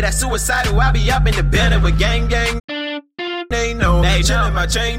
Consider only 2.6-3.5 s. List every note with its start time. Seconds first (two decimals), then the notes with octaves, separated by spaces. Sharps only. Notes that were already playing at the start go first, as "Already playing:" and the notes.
2.69 D4
3.19 F4